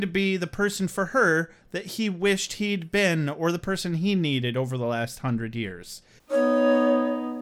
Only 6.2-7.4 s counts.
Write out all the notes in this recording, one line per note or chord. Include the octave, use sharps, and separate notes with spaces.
B3 D#4 C#5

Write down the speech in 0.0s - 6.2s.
to be the person for her that he wished he'd been or the person he needed over the last hundred years.